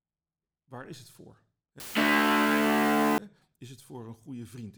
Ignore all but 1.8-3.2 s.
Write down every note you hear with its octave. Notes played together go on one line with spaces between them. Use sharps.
D3 A3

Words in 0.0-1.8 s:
waar is het voor?